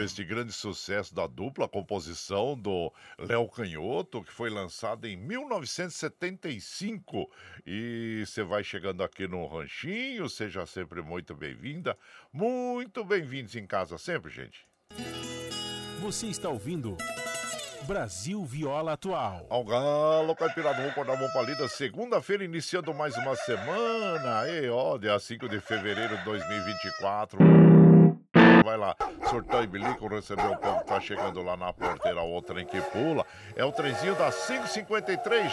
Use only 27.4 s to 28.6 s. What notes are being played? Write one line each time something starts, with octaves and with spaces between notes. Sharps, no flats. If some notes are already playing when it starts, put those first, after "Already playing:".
Already playing: E3 G3 A#3 C#4
F3 A#3 E4 A4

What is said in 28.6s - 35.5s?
Vai lá, surtão e bilico, recebeu o povo que tá chegando lá na porteira, o trem que pula. É o trenzinho da 553,